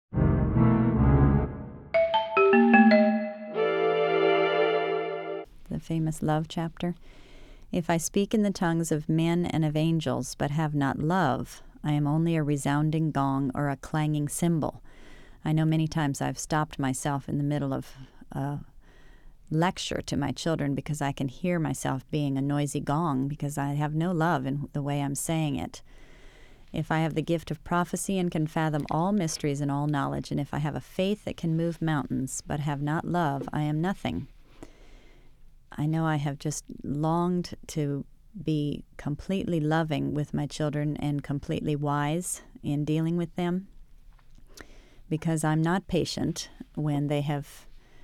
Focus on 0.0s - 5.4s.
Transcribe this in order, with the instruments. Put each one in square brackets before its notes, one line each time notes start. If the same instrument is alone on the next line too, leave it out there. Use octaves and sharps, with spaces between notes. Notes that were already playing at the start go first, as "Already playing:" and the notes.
[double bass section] F1 C2 G#2 C3 D#3
B2 E3 A3 A#3
F1 C#2 B2 D3 G#3
[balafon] E5
A5
G4
A#3
A3
D#5
[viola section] E3 G4 A4 D5 F5